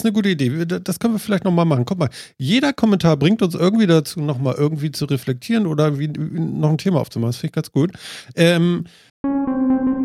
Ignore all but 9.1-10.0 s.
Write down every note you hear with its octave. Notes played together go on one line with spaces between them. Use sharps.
C#4
C4
C4
C4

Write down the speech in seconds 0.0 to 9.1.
eine gute Idee. Da- Das können wir vielleicht nochmal machen. Guck mal, jeder Kommentar bringt uns irgendwie dazu, nochmal irgendwie zu reflektieren oder wie, noch ein Thema aufzumachen. Das finde ich ganz gut. Ähm,